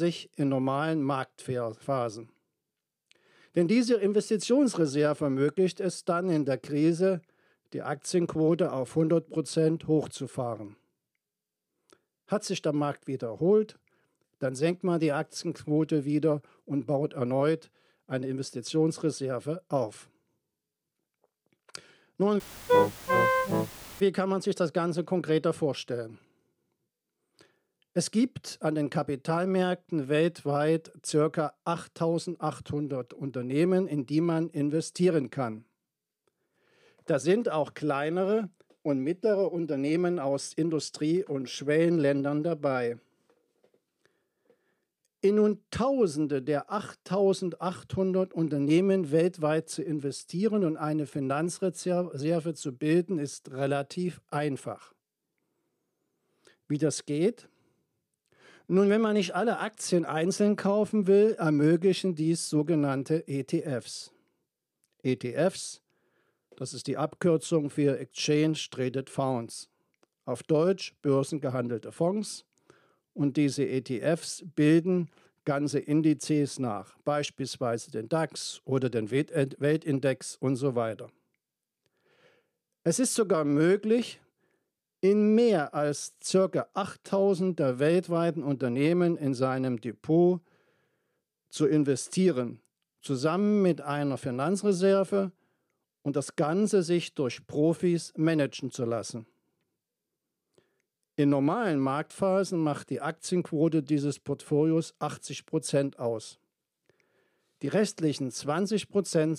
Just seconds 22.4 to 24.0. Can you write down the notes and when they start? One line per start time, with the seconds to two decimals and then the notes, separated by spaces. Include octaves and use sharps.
22.71 G#2 D#3 G3 B4
23.09 A#2 F#3 C5
23.46 A2 E3 G3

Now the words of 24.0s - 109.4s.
wie kann man sich das Ganze konkreter vorstellen? Es gibt an den Kapitalmärkten weltweit ca. 8800 Unternehmen, in die man investieren kann. Da sind auch kleinere und mittlere Unternehmen aus Industrie- und Schwellenländern dabei. In nun Tausende der 8800 Unternehmen weltweit zu investieren und eine Finanzreserve zu bilden, ist relativ einfach. Wie das geht? Nun, wenn man nicht alle Aktien einzeln kaufen will, ermöglichen dies sogenannte ETFs. ETFs, das ist die Abkürzung für Exchange Traded Funds. Auf Deutsch börsengehandelte Fonds und diese ETFs bilden ganze Indizes nach, beispielsweise den DAX oder den Weltindex und so weiter. Es ist sogar möglich, in mehr als ca. 8000 der weltweiten Unternehmen in seinem Depot zu investieren, zusammen mit einer Finanzreserve und das Ganze sich durch Profis managen zu lassen. In normalen Marktphasen macht die Aktienquote dieses Portfolios 80 Prozent aus. Die restlichen 20 Prozent